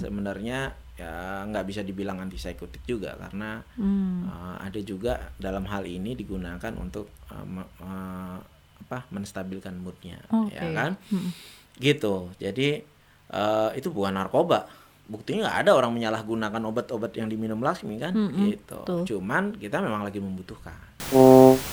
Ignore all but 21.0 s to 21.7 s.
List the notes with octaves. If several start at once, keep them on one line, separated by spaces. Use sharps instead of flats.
C3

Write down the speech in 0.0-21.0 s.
sebenarnya ya nggak bisa dibilang antipsikotik juga karena Hmm. uh, ada juga dalam hal ini digunakan untuk uh, uh, apa menstabilkan moodnya, Oke. ya kan? Mm. Gitu. Jadi uh, itu bukan narkoba. Buktinya nggak ada orang menyalahgunakan obat-obat yang diminum Laksmi kan, Mm-mm, gitu. betul. Cuman kita memang lagi membutuhkan.